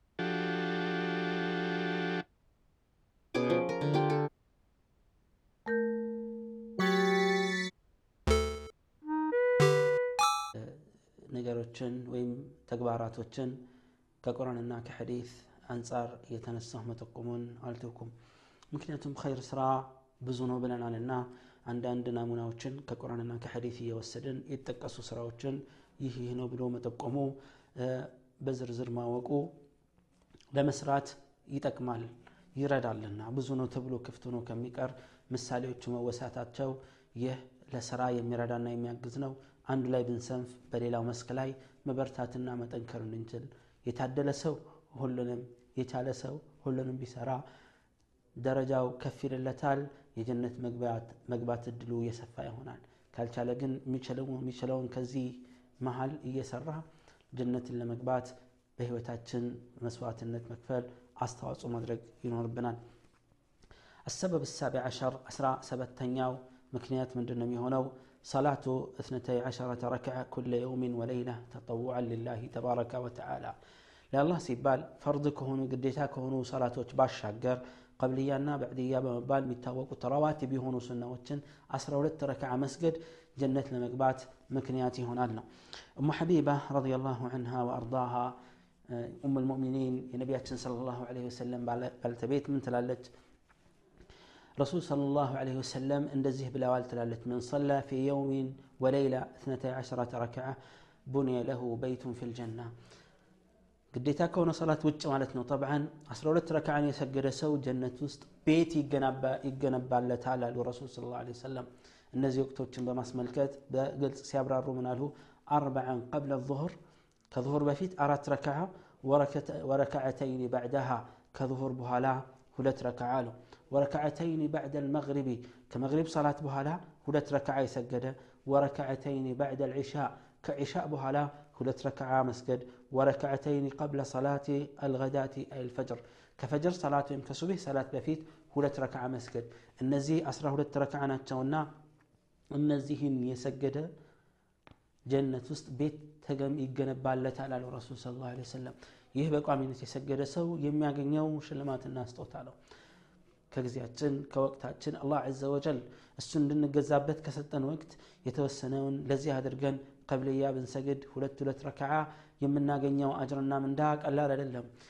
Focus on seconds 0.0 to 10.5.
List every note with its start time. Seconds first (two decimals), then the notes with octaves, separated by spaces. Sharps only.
0.19 F3 D4 F#4 G4 A4
3.34 B2 C#4 G#4 D6
3.50 F3
3.69 A#4
3.81 D3
3.94 F4 G4 G5
4.10 A4
5.66 A3 A#4 G6
6.79 F#3 G4 A6 B6 C#7
8.27 D2 A4
9.04 D#4
9.32 B4
9.60 D3 G4
10.19 G#5 D6 E6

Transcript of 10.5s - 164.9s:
ነገሮችን ወይም ተግባራቶችን ከቁርአንና ከሐዲት አንጻር እየተነሳሁ መጠቆሙን አልተውኩም ምክንያቱም ኸይር ስራ ብዙ ነው ብለናልና አንዳንድ ናሙናዎችን ከቁርአንና ከሐዲት እየወሰድን የተጠቀሱ ስራዎችን ይህ ይህ ነው ብሎ መጠቆሙ በዝርዝር ማወቁ ለመስራት ይጠቅማል ይረዳልና ብዙ ነው ተብሎ ክፍት ሆኖ ከሚቀር ምሳሌዎቹ መወሳታቸው ይህ ለስራ የሚረዳና የሚያግዝ ነው። አንዱ ላይ ብንሰንፍ በሌላው መስክ ላይ መበርታትና መጠንከር እንድንችል የታደለ ሰው ሁሉንም የቻለ ሰው ሁሉንም ቢሰራ ደረጃው ከፍ ይልለታል የጀነት መግባት እድሉ እየሰፋ ይሆናል ካልቻለ ግን የሚችለውን ከዚህ መሀል እየሰራ ጀነትን ለመግባት በህይወታችን መስዋዕትነት መክፈል አስተዋጽኦ ማድረግ ይኖርብናል السبب السابع عشر أسرع سبتنياو مكنيات من دون يهونو صلاة اثنتي عشرة ركعة كل يوم وليلة تطوعا لله تبارك وتعالى لله سيبال فرضك هونو قديتاك هونو صلاة باش شاقر قبليانا بعديا بمبال ميتاوقو رواتب يهونو سنواتشن أسرع ولت ركعة مسجد جنة لمقبات مكنياتي هنا أم حبيبة رضي الله عنها وأرضاها أم المؤمنين نبياتنا صلى الله عليه وسلم بالتبيت من تلالت رسول صلى الله عليه وسلم اندزه بلاوال تلالت من صلى في يوم وليلة اثنتي عشرة ركعة بني له بيت في الجنة ግዴታ ከሆነ ሰላት ውጭ ማለት ነው ጠብዓን 12 ረክዓን የሰገደ ሰው ጀነት ውስጥ ቤት ይገነባለታል አሉ ረሱል ስ ላ ሰለም እነዚህ ወቅቶችን በማስመልከት በግልጽ ሲያብራሩ ምናልሁ አርበዓን ቀብለ ظሁር ከظሁር በፊት አራት ረክዓ ወረክዓተይን ባዕዳሃ ከظሁር በኋላ ሁለት ረክዓ አሉ ወረክዓተይን ባዕደ ልመግሪቢ ከመግሪብ ሰላት በኋላ ሁለት ረክዓ የሰገደ ወረክዓተይን ባዕደ ልዕሻ ከዒሻ በኋላ ሁለት ረክዓ መስገድ ወረከዐተይን ቀብለ ሰላት አልገዳቲ አይ ልፈጅር ከፈጅር ሰላት ወይም ከሱቢህ ሰላት በፊት ሁለት ረክዓ መስገድ እነዚህ አስራ ሁለት ረክዓ ናቸውና እነዚህን የሰገደ ጀነት ውስጥ ቤት ተገም ይገነባለታል አሉ ረሱል ስለ ላ ሰለም ይህ በቋሚነት የሰገደ ሰው የሚያገኘው ሽልማትና ስጦታ ነው ከጊዜያችን ከወቅታችን አላህ ዘ ወጀል እሱ እንድንገዛበት ከሰጠን ወቅት የተወሰነውን ለዚህ አድርገን ቀብልያ ብንሰግድ ሁለት ሁለት ረክዓ የምናገኘው አጅርና ምንዳ ቀላል አይደለም